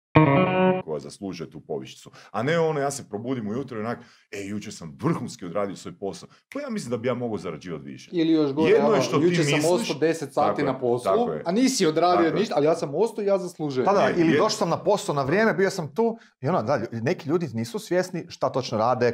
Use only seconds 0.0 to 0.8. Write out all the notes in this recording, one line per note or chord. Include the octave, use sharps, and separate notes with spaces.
D#3
C#3
F#3
F#3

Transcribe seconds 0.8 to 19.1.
koja zaslužuje tu povišicu, a ne ono ja se probudim ujutro i onak, e, jučer sam vrhunski odradio svoj posao, pa ja mislim da bi ja mogao zarađivati više. Ili još gore, Jedno je ono, što ti jučer sam ostao 10 sati na poslu, tako je. a nisi odradio ništa, ali ja sam ostao i ja zaslužujem. Da, da, Je, ili je- došao sam na posao na vrijeme, bio sam tu i ono, da, neki ljudi nisu svjesni šta točno rade,